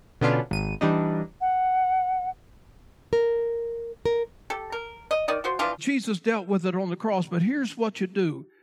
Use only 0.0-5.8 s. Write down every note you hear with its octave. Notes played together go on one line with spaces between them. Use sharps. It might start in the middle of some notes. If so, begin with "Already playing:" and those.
B2 D3 B3 C#4 D4 F4
G#1 D#7
E3 G3 D4 D#4
F#5
A#4
A#4
G4 A4
A#4
D#5
D#3 D5 D#5
F3 F#4 C5
E3 F3 D4 F4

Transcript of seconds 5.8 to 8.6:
Jesus dealt with it on the cross, but here's what you do